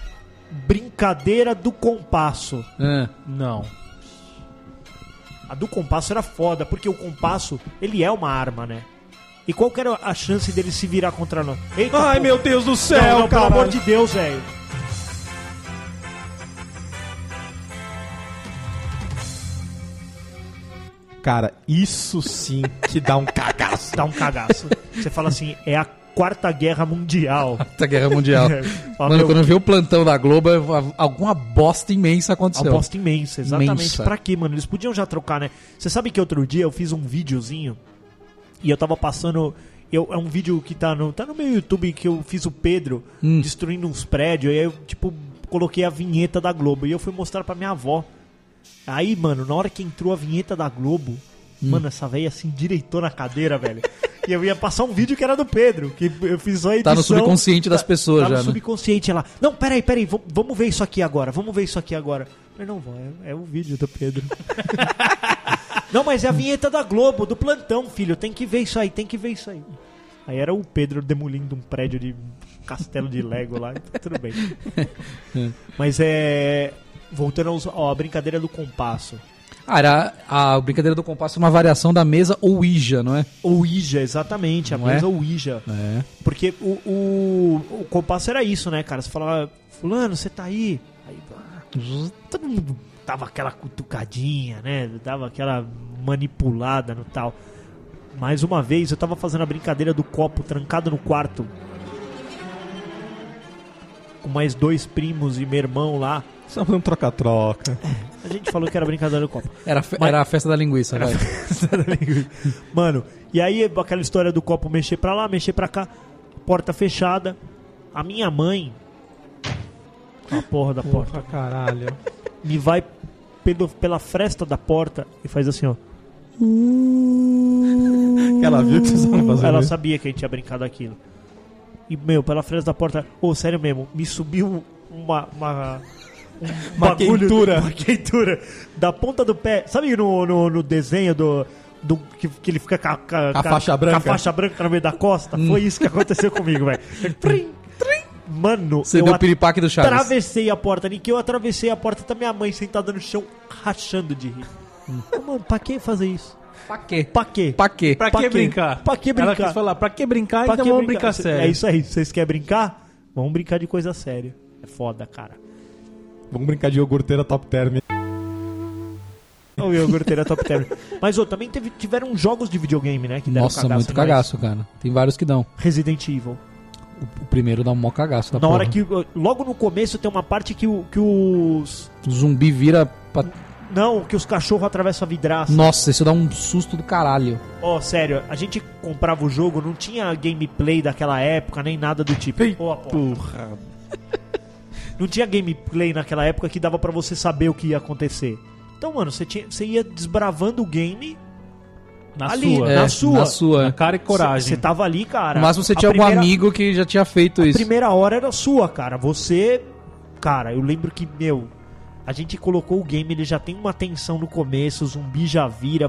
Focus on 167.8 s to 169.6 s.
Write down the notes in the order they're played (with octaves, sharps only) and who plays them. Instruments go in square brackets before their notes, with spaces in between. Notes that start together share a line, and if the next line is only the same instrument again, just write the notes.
[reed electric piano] G2 [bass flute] E4 [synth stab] A4